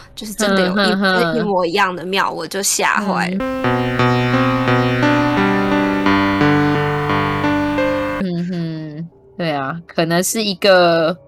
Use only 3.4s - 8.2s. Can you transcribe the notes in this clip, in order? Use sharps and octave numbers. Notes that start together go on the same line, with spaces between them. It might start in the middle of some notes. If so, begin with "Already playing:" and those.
Already playing: C4
B2
B2
C4
B2
D4
G3
D4
G2
D3
D3
G2
D4
C5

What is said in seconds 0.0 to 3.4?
就是真的有一一模一样的庙，我就吓坏了。